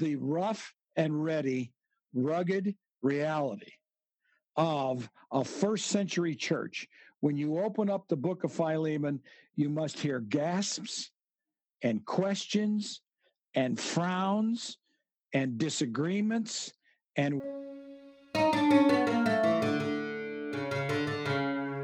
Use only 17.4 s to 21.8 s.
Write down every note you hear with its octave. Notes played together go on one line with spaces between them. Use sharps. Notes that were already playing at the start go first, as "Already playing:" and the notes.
Already playing: C#4
D#4
D4
C#4
B3
A#3
A3
E3
D3
D3
C#3
C#3
D3
D3
C#3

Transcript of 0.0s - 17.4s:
the rough and ready, rugged reality of a first century church. When you open up the book of Philemon, you must hear gasps and questions and frowns and disagreements and